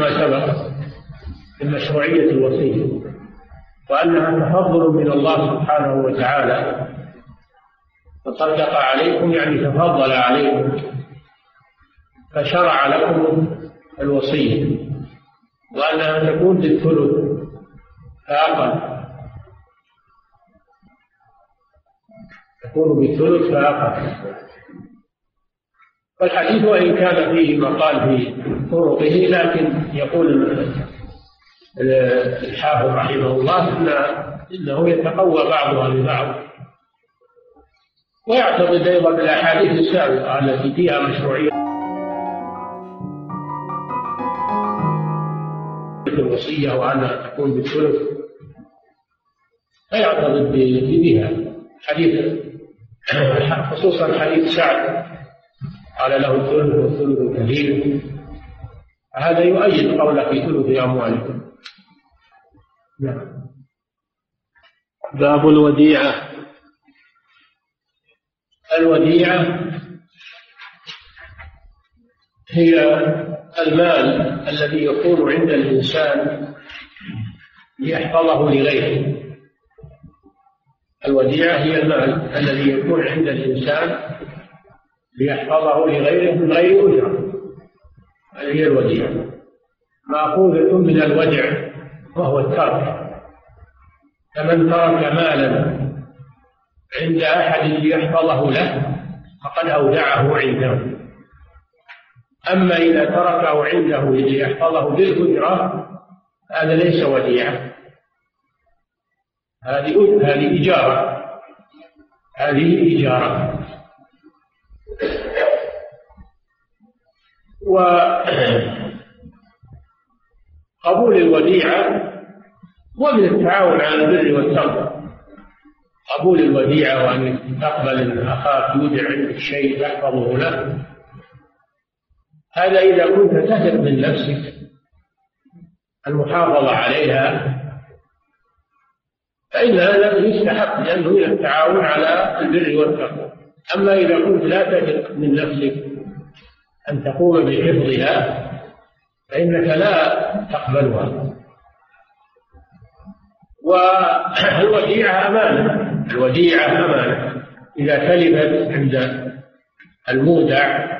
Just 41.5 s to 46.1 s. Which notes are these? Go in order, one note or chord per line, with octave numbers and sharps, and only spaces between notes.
D4 F5 G#5
F#5 A#5
F#3 F#5 A#5
D5
F#3 F5 G#5
F5 G#5
B3 G#5 B5
B5 D#6
F#3
D3
D3 A#5 D6
B5
A#5 D6
F#3
A#5 D6
B3 B5 D#6
A#5 D6
B3 G#5 B5
G#5 B5
G#3 G#5 B5
A#5 D6
D#3 B5 D#6